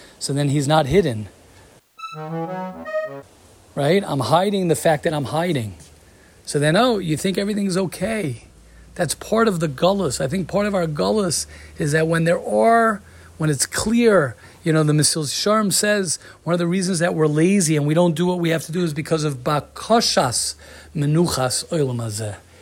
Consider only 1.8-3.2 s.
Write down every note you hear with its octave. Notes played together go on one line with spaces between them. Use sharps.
E6
D#3
E3
F#3
E2
D#5
C#3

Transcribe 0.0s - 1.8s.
so then he's not hidden.